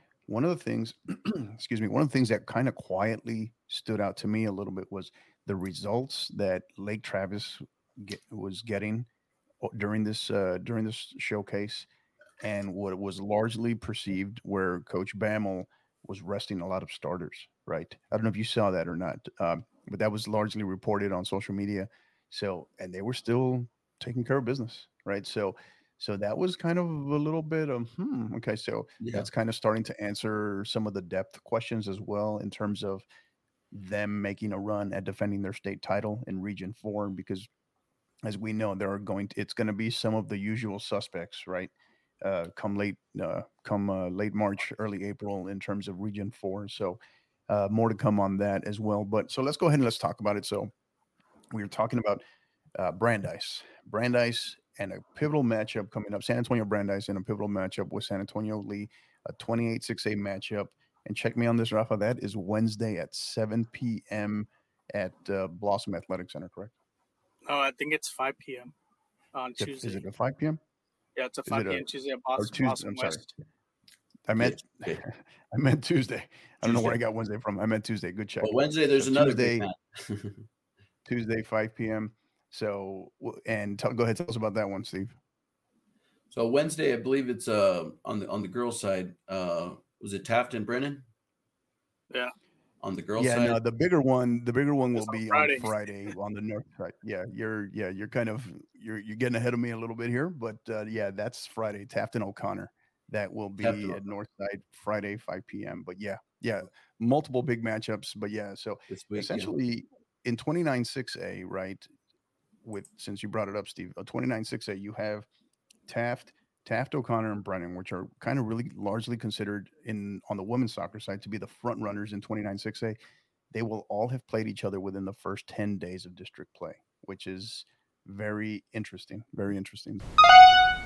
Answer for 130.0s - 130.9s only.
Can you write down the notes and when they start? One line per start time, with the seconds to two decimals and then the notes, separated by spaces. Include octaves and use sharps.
130.18 D#6
130.24 F5
130.29 F#5